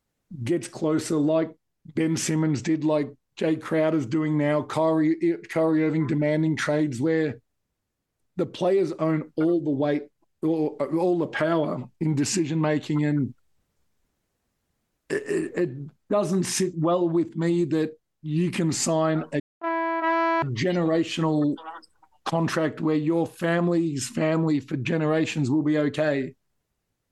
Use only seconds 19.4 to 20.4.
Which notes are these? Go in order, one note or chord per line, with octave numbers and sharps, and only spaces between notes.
E4
E4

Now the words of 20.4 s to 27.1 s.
generational contract where your family's family for generations will be okay.